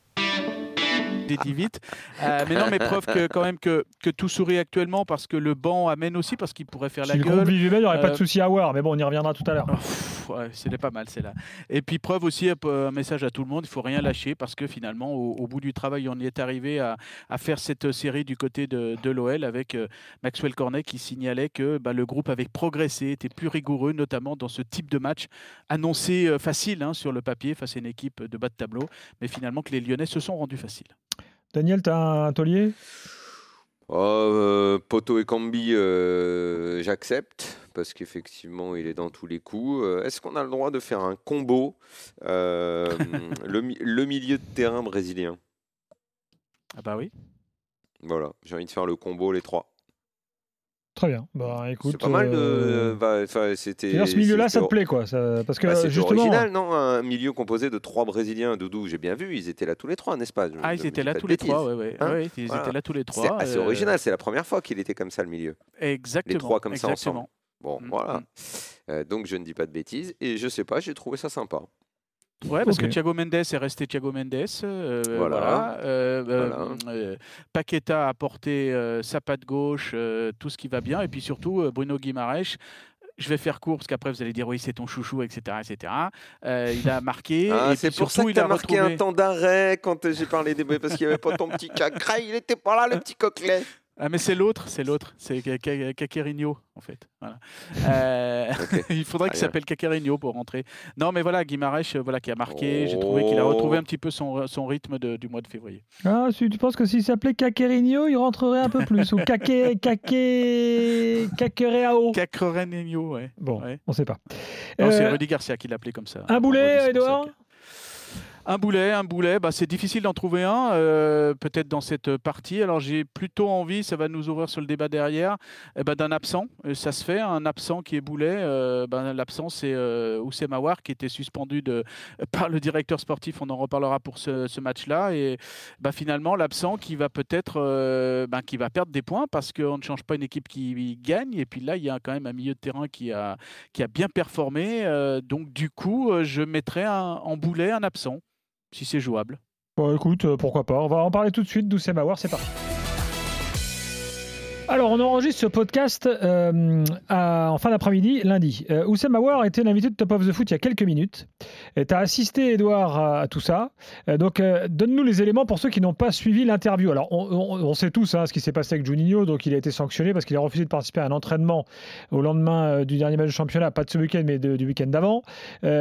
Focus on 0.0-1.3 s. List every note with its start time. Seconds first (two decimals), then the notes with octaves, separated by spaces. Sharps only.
0.17 G3 E4
0.33 D4
0.48 A3
0.78 E3 D4
0.91 B3
0.99 A3
1.06 G3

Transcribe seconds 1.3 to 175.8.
l'ai dit vite. Euh, mais non, mais preuve que quand même que, que tout sourit actuellement parce que le banc amène aussi parce qu'il pourrait faire Si la le gueule. groupe vivait bien, il n'y aurait pas de souci à avoir, mais bon, on y reviendra tout à l'heure. Ouais, c'était pas mal, c'est là. Et puis preuve aussi un message à tout le monde, il faut rien lâcher parce que finalement, au, au bout du travail, on y est arrivé à, à faire cette série du côté de, de l'OL avec euh, Maxwell Cornet qui signalait que bah, le groupe avait progressé, était plus rigoureux, notamment dans ce type de match annoncé euh, facile hein, sur le papier face à une équipe de bas de tableau, mais finalement que les Lyonnais se sont rendus faciles. Daniel, t'as un taulier? Oh, euh, Poto et Cambi, euh, j'accepte parce qu'effectivement, il est dans tous les coups. Euh, Est-ce qu'on a le droit de faire un combo euh, le milieu de terrain brésilien? Ah bah oui. Voilà, j'ai envie de faire le combo, les trois. Très bien. Bah écoute. C'est pas mal de. euh, bah, enfin, c'était. ce milieu-là, ça te plaît, quoi. ça- parce que bah, c'était justement. original, non Un milieu composé de trois Brésiliens. Doudou, j'ai bien vu, ils étaient là tous les trois, n'est-ce pas? Je Ah, ils étaient là tous les bêtises. trois, ouais, ouais. Hein? Ouais, ils Voilà. étaient là tous les C'est trois. assez euh, original, c'est la première fois qu'il était comme ça, le milieu. Exactement. trois comme ça ensemble. Bon, Mm, voilà. mm. Euh, donc je ne dis pas de bêtises et je sais pas, j'ai trouvé ça sympa. Ouais, parce que Thiago Mendes est resté Thiago Mendes. euh, Voilà. voilà. Euh, euh, Voilà. euh, Paqueta a porté euh, sa patte gauche, tout ce qui va bien. Et puis surtout, Bruno Guimaraes. Je vais faire court parce qu'après vous allez dire oui c'est ton chouchou etc etc. Euh, il a marqué. Ah, c'est pour ça que tu as a marqué retrouvé- un temps d'arrêt quand j'ai parlé des parce qu'il n'y avait pas ton petit cacra, il était pas là le petit coquelet. Ah mais c'est l'autre, c'est l'autre, c'est Ca- Ca- Caquerinho en fait. Voilà. Euh, il faudrait qu'il s'appelle Caquerinho pour rentrer. Non mais voilà Guimaraes euh, voilà qui a marqué. J'ai trouvé qu'il a Oh. retrouvé un petit peu son, son rythme de- du mois de février. Ah, si tu penses que s'il s'appelait Caquerinho, il rentrerait un peu plus Ou Caque. Caque. Caquereao Caquerinho ouais. Bon, Ouais. on sait pas. Non, c'est Euh, Rudy Garcia qui l'appelait comme ça. un boulet, Edouard? Un boulet, un boulet, bah, c'est difficile d'en trouver un, euh, peut-être dans cette partie. Alors j'ai plutôt envie, ça va nous ouvrir sur le débat derrière, eh ben, d'un absent. Euh, Ça se fait, un absent qui est boulet. euh, ben, L'absent, c'est euh, qui était suspendu par le directeur sportif. On en reparlera pour ce, match-là. Et bah, finalement, l'absent qui va peut-être euh, ben, qui va perdre des points parce qu'on ne change pas une équipe qui gagne. Et puis là, il y a quand même un milieu de terrain qui a, bien performé. donc du coup, je mettrais un- en boulet un absent si c'est jouable. Bon, écoute, euh, pourquoi pas. On va en parler tout de suite d'Oussem Aouar, c'est parti. Alors, on enregistre ce podcast euh, en fin d'après-midi, lundi. Euh, Oussem Aouar était l'invité de Top of the Foot il y a quelques minutes. Tu as assisté, Edouard, à, tout ça. Euh, donc, donne-nous les éléments pour ceux qui n'ont pas suivi l'interview. Alors, on, sait tous hein, ce qui s'est passé avec Juninho. Donc, il a été sanctionné parce qu'il a refusé de participer à un entraînement au lendemain du dernier match de championnat, pas de ce week-end, mais du week-end d'avant.